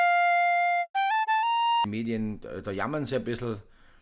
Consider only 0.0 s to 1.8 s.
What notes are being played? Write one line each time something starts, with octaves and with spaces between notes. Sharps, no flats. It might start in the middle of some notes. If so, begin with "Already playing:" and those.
Already playing: F5
G5
A5
A5
A#5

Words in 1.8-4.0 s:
Medien, da, da jammern sie ein bisschen.